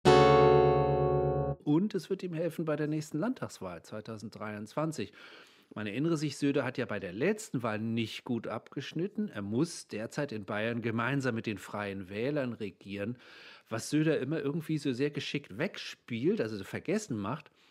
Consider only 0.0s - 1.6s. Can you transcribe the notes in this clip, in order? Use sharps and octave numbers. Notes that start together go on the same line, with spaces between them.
D2 C#3 F#4 A4 C#5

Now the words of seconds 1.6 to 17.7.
Und es wird ihm helfen bei der nächsten Landtagswahl 2023. Man erinnere sich, Söder hat ja bei der letzten Wahl nicht gut abgeschnitten. Er muss derzeit in Bayern gemeinsam mit den Freien Wählern regieren, was Söder immer irgendwie so sehr geschickt wegspielt, also so vergessen macht.